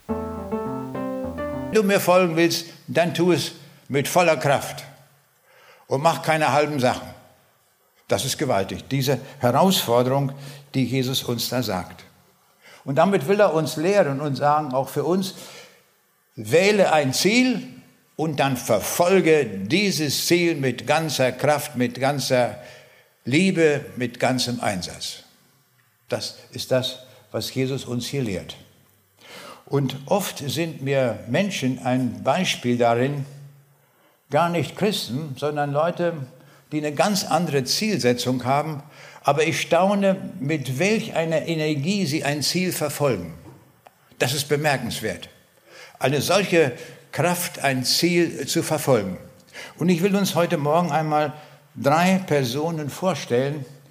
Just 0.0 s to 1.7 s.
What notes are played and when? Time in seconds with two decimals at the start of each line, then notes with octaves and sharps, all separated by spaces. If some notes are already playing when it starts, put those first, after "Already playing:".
0.09 E2 A3 A4
0.37 G3
0.52 A3 A4
0.66 C3
0.95 G3 C4 C5
1.24 E2
1.38 D4 D5
1.53 C3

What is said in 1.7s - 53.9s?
du mir folgen willst, dann tu es mit voller Kraft und mach keine halben Sachen. Das ist gewaltig, diese Herausforderung, die Jesus uns da sagt. Und damit will er uns lehren und sagen, auch für uns, wähle ein Ziel und dann verfolge dieses Ziel mit ganzer Kraft, mit ganzer Liebe mit ganzem Einsatz. Das ist das, was Jesus uns hier lehrt. Und oft sind mir Menschen ein Beispiel darin, gar nicht Christen, sondern Leute, die eine ganz andere Zielsetzung haben, aber ich staune, mit welch einer Energie sie ein Ziel verfolgen. Das ist bemerkenswert. Eine solche Kraft, ein Ziel zu verfolgen. Und ich will uns heute Morgen einmal drei Personen vorstellen,